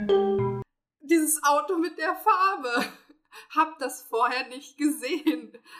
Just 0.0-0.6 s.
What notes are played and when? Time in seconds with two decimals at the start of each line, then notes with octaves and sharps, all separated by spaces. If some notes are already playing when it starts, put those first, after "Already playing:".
Already playing: G#3
0.09 G4
0.39 B2